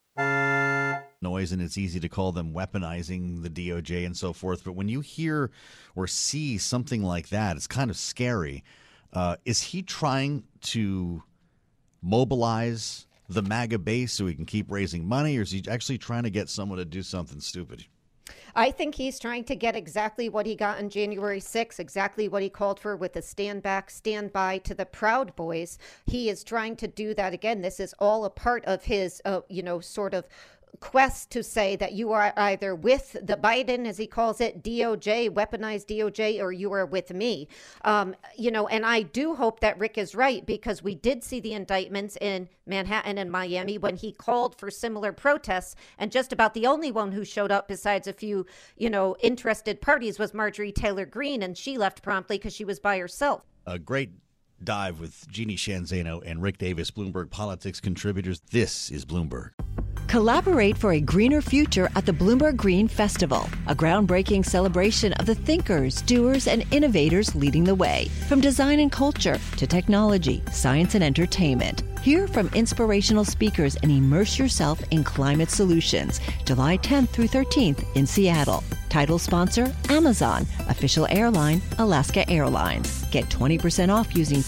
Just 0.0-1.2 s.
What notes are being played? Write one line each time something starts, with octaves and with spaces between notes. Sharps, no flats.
C#3 F5 A5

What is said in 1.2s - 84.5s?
noise and it's easy to call them weaponizing the DOJ and so forth. But when you hear or see something like that, it's kind of scary. Uh, is he trying to mobilize the MAGA base so he can keep raising money, or is he actually trying to get someone to do something stupid? I think he's trying to get exactly what he got on January 6th, exactly what he called for with the stand back, stand by to the Proud Boys. He is trying to do that again. This is all a part of his, uh, you know, sort of quest to say that you are either with the Biden, as he calls it, DOJ, weaponized DOJ, or you are with me. Um, you know, and I do hope that Rick is right because we did see the indictments in Manhattan and Miami when he called for similar protests, and just about the only one who showed up, besides a few, you know, interested parties, was Marjorie Taylor Greene, and she left promptly because she was by herself. A great dive with Jeannie Sheehan Zaino and Rick Davis, Bloomberg Politics contributors. This is Bloomberg. Collaborate for a greener future at the Bloomberg Green Festival, a groundbreaking celebration of the thinkers, doers, and innovators leading the way. From design and culture to technology, science, and entertainment. Hear from inspirational speakers and immerse yourself in climate solutions. July 10th through 13th in Seattle. Title sponsor Amazon. Official airline Alaska Airlines. Get 20% off using